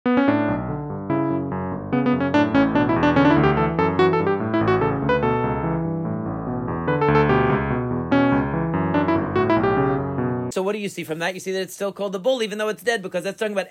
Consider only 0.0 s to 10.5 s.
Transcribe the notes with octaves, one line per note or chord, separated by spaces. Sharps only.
B3
C#4
A2 D4
B1
D3
G2
C#3 E4
F#2
F#2
G1
C#3 B3
B3
F#2
C#4
A2 D4
A1 C#4
B2 D4
E4
E2
D4
D3 C#4
D4
E4
D2
G4
E3 A4
F#2 A4
E3 F#4
A4
G2
G4
A2
E4
A1
F#4
C#3 A4
D2
B4
B2 A4
C#2
E3
G2
A2
A1
B2
E2
D3 B4
A4
D2
A4
B2 G4
C#2
B2
E2
B2 C#4
C#2
E3
F#2
F#2 D4
E4
G1
A2 F#4
E4
B1
G4
C#3
F#2
B2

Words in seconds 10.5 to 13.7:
So what do you see from that? You see that it's still called the bull, even though it's dead, because that's talking about